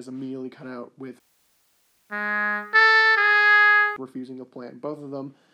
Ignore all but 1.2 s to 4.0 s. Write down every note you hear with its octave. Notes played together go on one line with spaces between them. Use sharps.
G#3
A4
G#4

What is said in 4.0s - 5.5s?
refusing the plan. Both of them